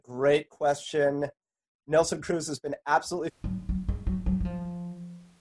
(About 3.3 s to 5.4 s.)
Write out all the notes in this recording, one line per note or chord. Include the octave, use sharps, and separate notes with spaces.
F#3
F#3
G#3
F#3
F#3
F#3
F3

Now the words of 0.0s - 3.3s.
great question. Nelson Cruz has been absolutely